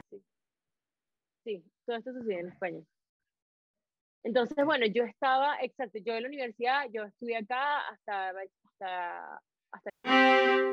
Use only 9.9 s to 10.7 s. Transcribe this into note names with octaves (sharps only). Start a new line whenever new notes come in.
C4 G4